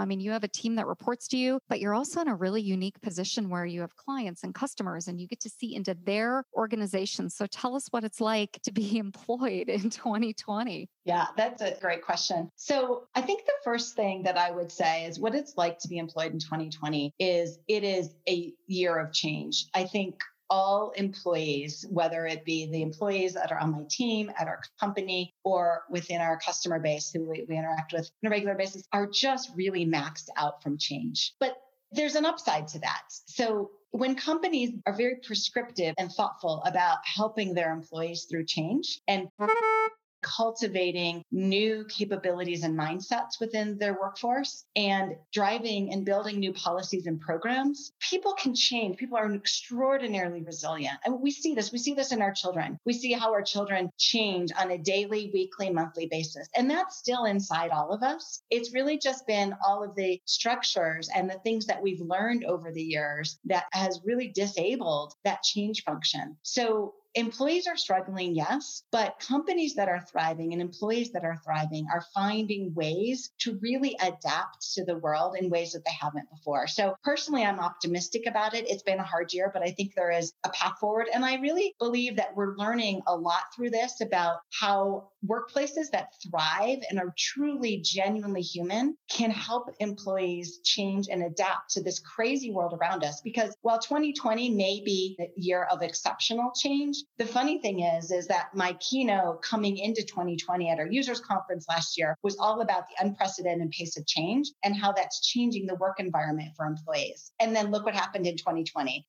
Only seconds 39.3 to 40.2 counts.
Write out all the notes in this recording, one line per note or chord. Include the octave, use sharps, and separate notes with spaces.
G#3
A4
A#4
A4